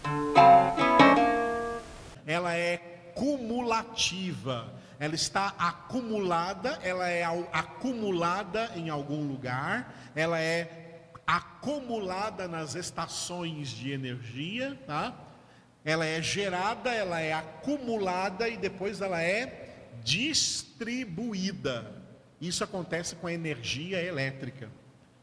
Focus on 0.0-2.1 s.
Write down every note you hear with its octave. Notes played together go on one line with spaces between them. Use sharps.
D3
C#3 F#3 G3 C4 F5 A5
B3 C#4 E4
F#2 A3 C#4 D4 C5 D#5
A#3